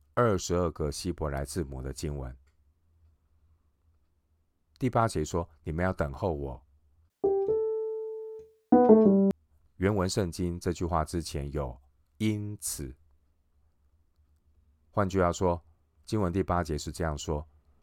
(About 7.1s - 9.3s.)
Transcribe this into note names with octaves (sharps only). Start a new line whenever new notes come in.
G4
A4
B3
A3
G3